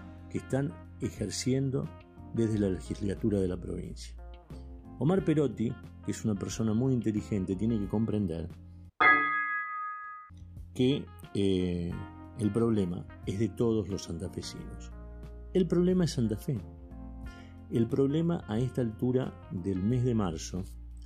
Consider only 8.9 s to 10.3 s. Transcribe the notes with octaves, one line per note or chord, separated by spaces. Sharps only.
D#6 G#6 B6 C7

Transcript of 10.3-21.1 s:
que eh, el problema es de todos los santafesinos. El problema es Santa Fe. El problema a esta altura del mes de marzo